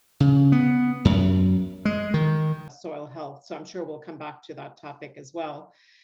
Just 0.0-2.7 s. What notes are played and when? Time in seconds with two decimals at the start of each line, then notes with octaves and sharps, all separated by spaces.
0.20 C#3
0.52 B3
1.05 F#2
1.85 G#3
2.14 D#3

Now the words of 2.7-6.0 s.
soil health. So I'm sure we'll come back to that topic as well.